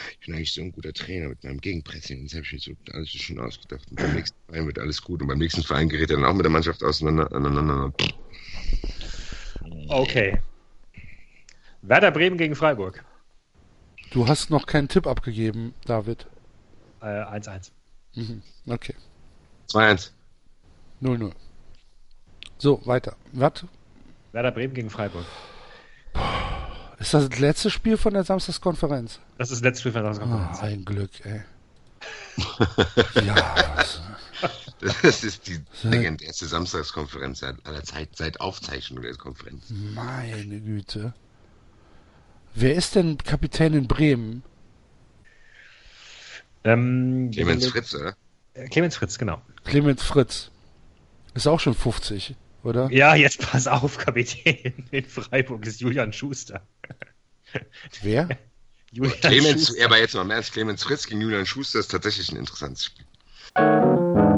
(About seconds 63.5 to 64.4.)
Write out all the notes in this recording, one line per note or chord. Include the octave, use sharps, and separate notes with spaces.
D#3 A3 C#5 F#5
D3 F#3 A#3 B3
F3
E2 G#2 G#3 B3 D4